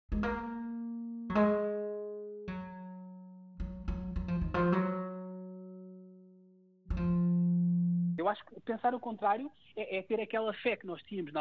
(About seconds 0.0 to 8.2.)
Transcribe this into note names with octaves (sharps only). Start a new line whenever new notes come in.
G#3
A#3
F#3
G#3
F#3
F#3
F#3
F#3
F3
D#3
F3
F#3
F#3
F3